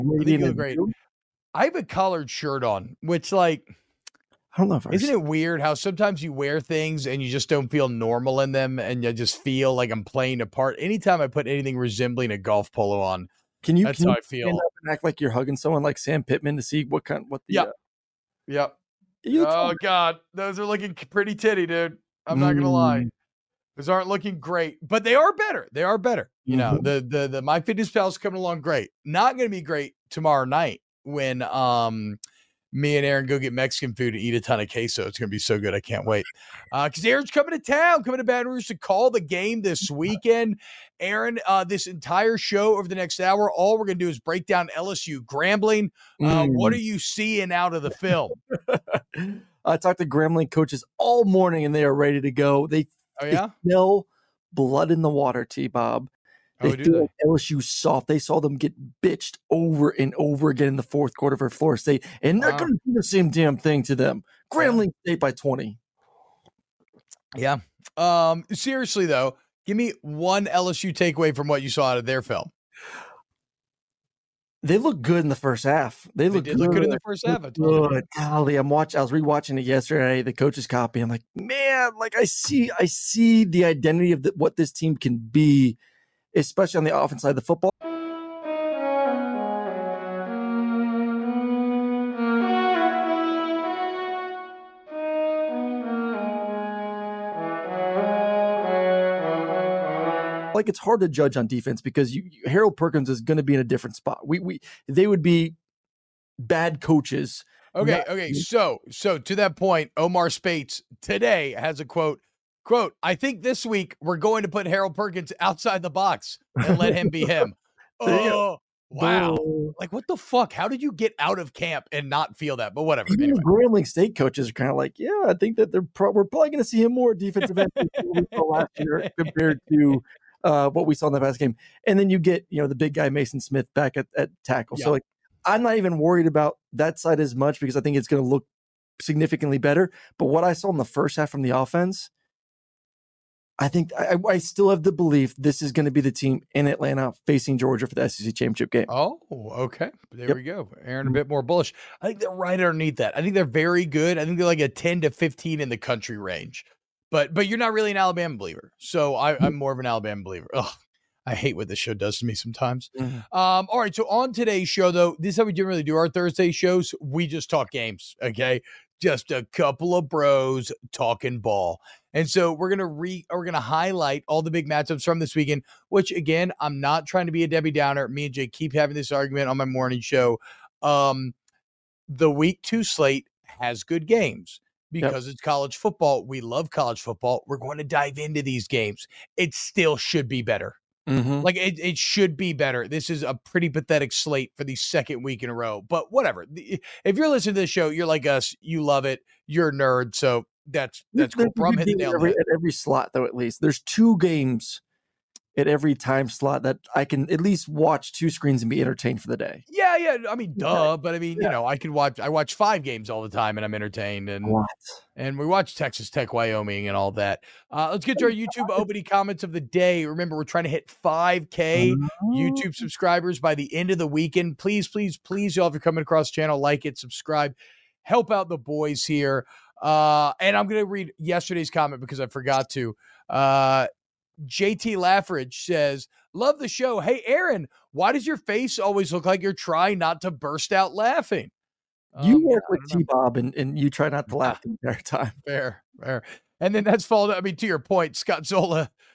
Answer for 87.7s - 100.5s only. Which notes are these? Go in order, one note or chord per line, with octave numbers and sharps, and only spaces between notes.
E4
D#4
C#4
B3
G#3
F#3
F#3
A#3
B3
A#3
F#4
E4
E4
F#4
D#4
B3
A#3
G#3
G#3
E3
F#3
G#3
F#3
E3
F#3
E3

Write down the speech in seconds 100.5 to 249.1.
Like it's hard to judge on defense because you, you- Harold Perkins is going to be in a different spot. We, we, they would be bad coaches. Okay, Not- okay. So, so to that point, Omar Spates today has a quote. Quote, I think this week we're going to put Harold Perkins outside the box and let him be him. Oh, wow. Boom. Like, what the fuck? How did you get out of camp and not feel that? But whatever. Even Anyway. the Grambling State coaches are kind of like, yeah, I think that they're pro- we're probably going to see him more defensive end last year compared to uh, what we saw in the past game. And then you get you know the big guy Maason Smith back at, at tackle. Yeah. So like, I'm not even worried about that side as much because I think it's going to look significantly better. But what I saw in the first half from the offense, I think I, I still have the belief this is going to be the team in Atlanta facing Georgia for the SEC championship game. Oh, okay. There Yep. we go. Aaron, a bit more bullish. I think they're right underneath that. I think they're very good. I think they're like a 10 to 15 in the country range. But but you're not really an Alabama believer. So I, I'm more of an Alabama believer. Ugh. I hate what this show does to me sometimes. Mhm. Um, all right. So on today's show, though, this is how we generally do our Thursday shows. We just talk games. Okay. Just a couple of bros talking ball. And so we're gonna re we're gonna highlight all the big matchups from this weekend, which again, I'm not trying to be a Debbie Downer. Me and Jay keep having this argument on my morning show. Um, the week two slate has good games because it's college football. We love college football. We're going to dive into these games. It still should be better. Mhm. Like it, it should be better. This is a pretty pathetic slate for the second week in a row. But whatever. If you're listening to this show, you're like us. You love it. You're a nerd. So that's that's cool. There's Bro, I'm a good hitting the nail every, at every slot, though. At least there's two games at every time slot that I can at least watch two screens and be entertained for the day. Yeah, yeah. I mean, duh. But I mean, you know, I could watch. I watch five games all the time, and I'm entertained. And What? and we watch Texas Tech, Wyoming, and all that. Uh, let's get to our YouTube opening comments of the day. Remember, we're trying to hit 5K YouTube subscribers by the end of the weekend. Please, please, please, y'all, if you're coming across the channel, like it, subscribe, help out the boys here. Uh, and I'm going to read yesterday's comment because I forgot to. Uh, JT Laffridge says, Love the show. Hey, Aaron, why does your face always look like you're trying not to burst out laughing? You Um, work with. T Bob and, and you try not to laugh the entire time. Fair, fair. And then that's followed. I mean, to your point, Scott Zola,